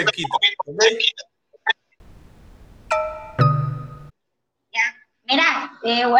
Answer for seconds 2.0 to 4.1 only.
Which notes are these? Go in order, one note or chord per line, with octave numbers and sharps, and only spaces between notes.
D#5 A5 E6 D7
B2 D3 D#6